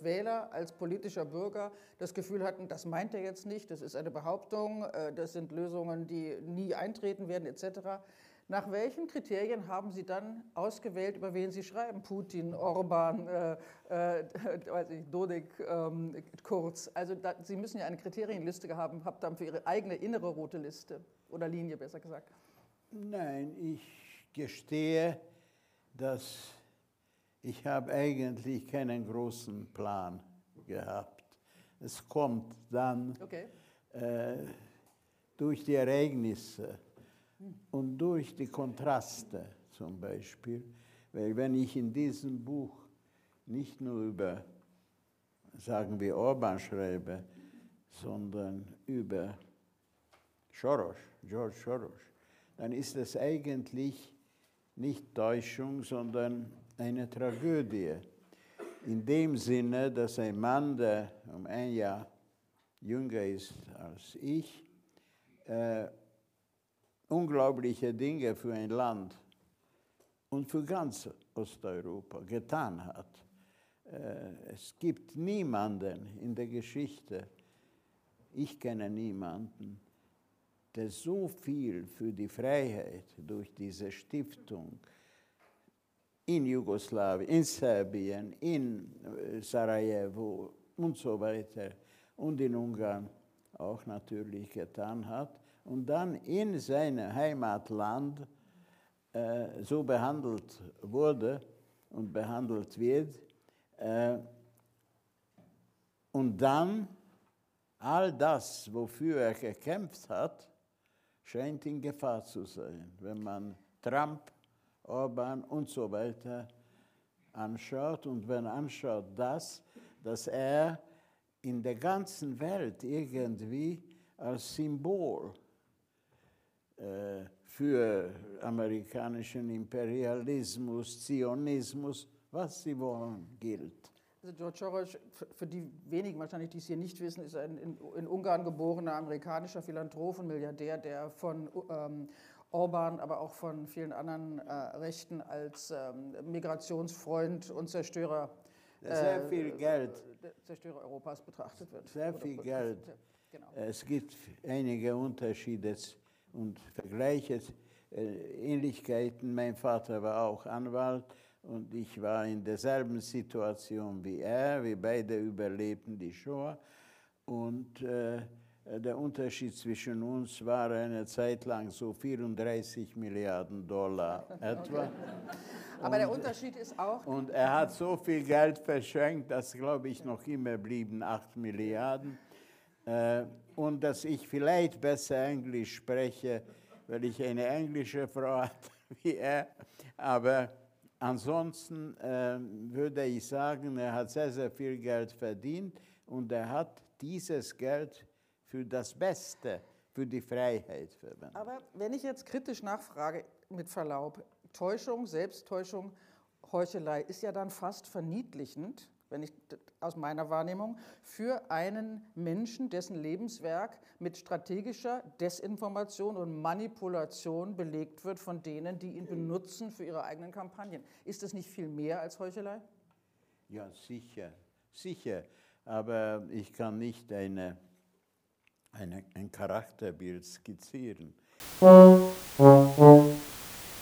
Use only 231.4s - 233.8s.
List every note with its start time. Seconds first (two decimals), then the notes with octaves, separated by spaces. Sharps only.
231.63 F#3
232.40 C#3
232.79 D3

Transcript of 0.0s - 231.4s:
Wähler, als politischer Bürger das Gefühl hatten, das meint er jetzt nicht, das ist eine Behauptung, äh, das sind Lösungen, die nie eintreten werden etc. Nach welchen Kriterien haben Sie dann ausgewählt, über wen Sie schreiben? Putin, Orban, äh, äh, weiß ich, Dodik, ähm, Kurz. Also da, Sie müssen ja eine Kriterienliste haben, habt dann für Ihre eigene innere rote Liste oder Linie besser gesagt. Nein, ich gestehe, dass ich habe eigentlich keinen großen Plan gehabt. Es kommt dann okay. äh, durch die Ereignisse und durch die Kontraste zum Beispiel. Weil wenn ich in diesem Buch nicht nur über, sagen wir, Orban schreibe, sondern über Soros, George Soros, dann ist es eigentlich nicht Täuschung, sondern eine Tragödie. In dem Sinne, dass ein Mann, der um ein Jahr jünger ist als ich, äh, unglaubliche Dinge für ein Land und für ganz Osteuropa getan hat. Äh, es gibt niemanden in der Geschichte, ich kenne niemanden, der so viel für die Freiheit durch diese Stiftung in Jugoslawien, in Serbien, in äh, Sarajevo und so weiter und in Ungarn auch natürlich getan hat und dann in seinem Heimatland äh, so behandelt wurde und behandelt wird äh, und dann all das, wofür er gekämpft hat, scheint in Gefahr zu sein, wenn man Trump, Orban und so weiter anschaut und wenn anschaut das, dass er in der ganzen Welt irgendwie als Symbol äh, für amerikanischen Imperialismus, Zionismus, was sie wollen, gilt. Also George Soros, für die wenigen wahrscheinlich, die es hier nicht wissen, ist ein in, in Ungarn geborener amerikanischer Philanthrop und Milliardär, der von ähm, Orban, aber auch von vielen anderen äh, Rechten als ähm, Migrationsfreund und Zerstörer sehr äh, viel Geld. Zerstörer Europas betrachtet wird. Sehr viel Geld. Genau. Es gibt einige Unterschiede und Vergleiche, äh, Ähnlichkeiten. Mein Vater war auch Anwalt und ich war in derselben Situation wie er. Wir beide überlebten die Shoah. Und äh, Der Unterschied zwischen uns war eine Zeit lang so 34 Milliarden Dollar etwa. Aber der Unterschied ist auch, Und er hat so viel Geld verschenkt, dass, glaube ich, noch immer blieben 8 Milliarden. Äh, Und dass ich vielleicht besser Englisch spreche, weil ich eine englische Frau hatte wie er. Aber ansonsten äh, würde ich sagen, er hat sehr, sehr viel Geld verdient und er hat dieses Geld für das Beste, für die Freiheit verwendet. aber wenn ich jetzt kritisch nachfrage, mit Verlaub, Täuschung, Selbsttäuschung, Heuchelei ist ja dann fast verniedlichend, wenn ich aus meiner Wahrnehmung, für einen Menschen, dessen Lebenswerk mit strategischer Desinformation und Manipulation belegt wird von denen, die ihn benutzen für ihre eigenen Kampagnen. Ist das nicht viel mehr als Heuchelei? Ja, sicher, sicher. Aber ich kann nicht eine, eine, ein Charakterbild skizzieren.